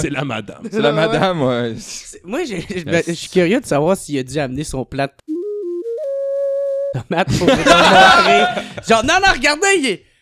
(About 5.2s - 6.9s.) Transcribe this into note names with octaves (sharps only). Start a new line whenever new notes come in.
D#4
F4
G#4
F4
A#4
D#5
C#5